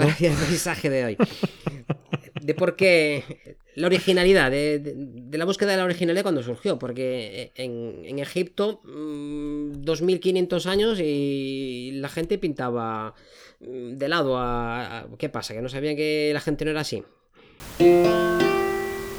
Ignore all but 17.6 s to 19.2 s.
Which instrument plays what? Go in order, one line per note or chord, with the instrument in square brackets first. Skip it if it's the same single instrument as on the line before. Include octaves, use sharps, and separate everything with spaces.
[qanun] F3
A3
G4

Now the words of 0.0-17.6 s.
la fotografía del paisaje de hoy. De por qué la originalidad, de, de- de la búsqueda de la originalidad cuando surgió, porque en, en Egipto, mm, 2500 años y la gente pintaba mm, de lado a, a- ¿Qué pasa? Que no sabían que la gente no era así.